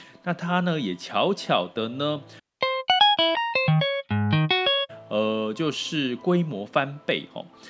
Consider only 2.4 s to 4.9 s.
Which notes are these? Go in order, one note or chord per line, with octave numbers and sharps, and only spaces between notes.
C5
F#5
G#5
E4
A#5
C5
D#3
C#5
G#2
D#3
F#4
C#5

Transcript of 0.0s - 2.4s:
那它呢也巧巧的呢，